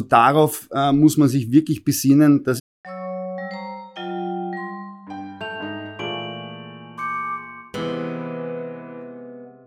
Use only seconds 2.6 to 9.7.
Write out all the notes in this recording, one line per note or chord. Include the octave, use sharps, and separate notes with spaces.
F#3 C#5 C#6 E6
G3
C5 A#5
F#3 F4 D#5 G5
G3 C6
G2 G5
A3 G6 F7
G#2 D#4
A#2 E3 G#3 A3 C#6 D7 F#7
C6 D6 G6 C#7
C3 E3 G#3 B3 B4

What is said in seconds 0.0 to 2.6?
darauf äh, muss man sich wirklich besinnen, das